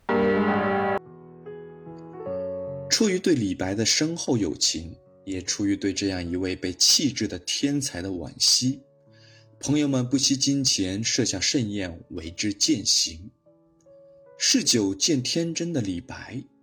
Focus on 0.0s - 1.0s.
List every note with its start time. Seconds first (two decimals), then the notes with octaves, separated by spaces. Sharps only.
0.09 G2 A#3
0.36 G#3
0.48 A1
0.61 G3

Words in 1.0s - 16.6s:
出于对李白的深厚友情，也出于对这样一位被弃置的天才的惋惜，朋友们不惜金钱设下盛宴为之饯行。嗜酒见天真的李白，